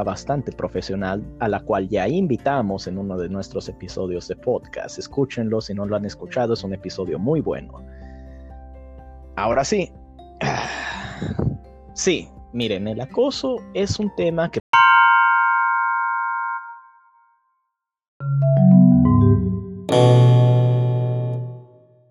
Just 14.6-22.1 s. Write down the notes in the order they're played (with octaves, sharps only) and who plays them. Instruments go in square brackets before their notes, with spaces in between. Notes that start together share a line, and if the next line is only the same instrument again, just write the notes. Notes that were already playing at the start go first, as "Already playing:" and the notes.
[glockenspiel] A#5 C6 F6 G6 C#7
[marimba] C#3
E5
F#3
B3
D#2
G#2
G4
[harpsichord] A1 B2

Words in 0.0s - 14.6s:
bastante profesional a la cual ya invitamos en uno de nuestros episodios de podcast. Escúchenlo si no lo han escuchado, es un episodio muy bueno. Ahora sí. Sí, miren, el acoso es un tema que